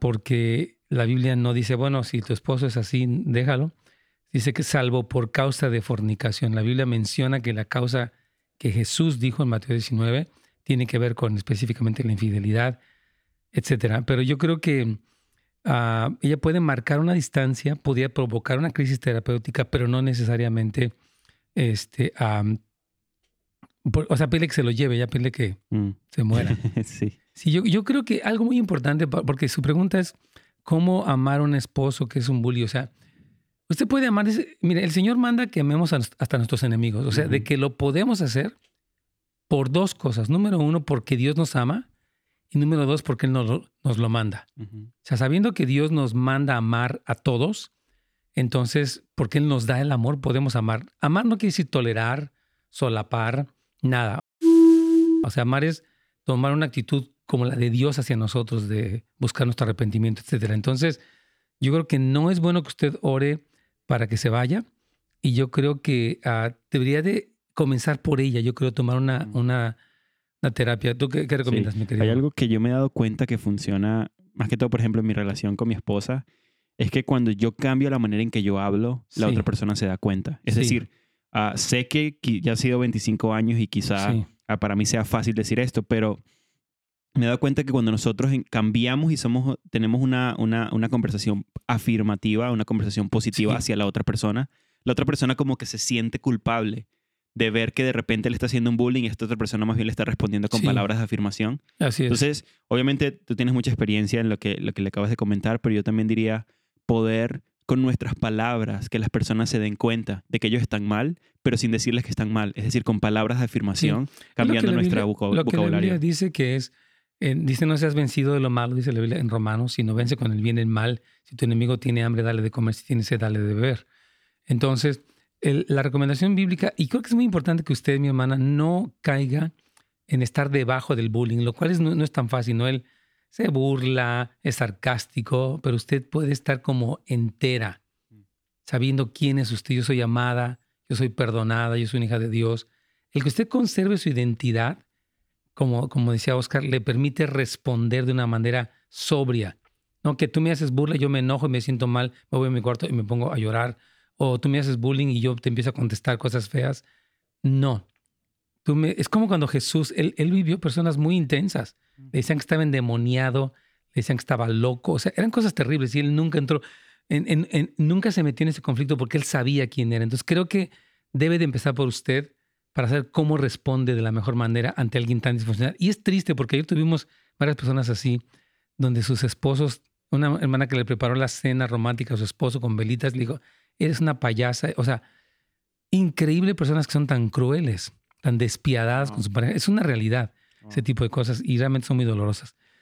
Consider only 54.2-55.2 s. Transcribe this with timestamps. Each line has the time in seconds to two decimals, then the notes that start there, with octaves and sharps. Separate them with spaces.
54.43 E4